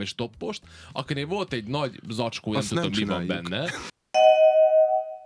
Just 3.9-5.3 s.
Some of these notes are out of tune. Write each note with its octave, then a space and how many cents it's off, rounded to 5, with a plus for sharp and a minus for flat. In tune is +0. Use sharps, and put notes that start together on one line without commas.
D#5 +15 F#5 +25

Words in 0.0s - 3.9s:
egy stoppost, akinél volt egy nagy zacskó, nem Azt tudom, nem mi van benne.